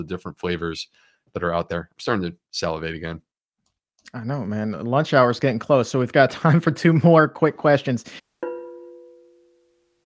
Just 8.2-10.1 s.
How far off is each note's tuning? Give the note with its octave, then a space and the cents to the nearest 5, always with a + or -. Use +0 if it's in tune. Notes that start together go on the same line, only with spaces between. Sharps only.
F4 -10 B4 +0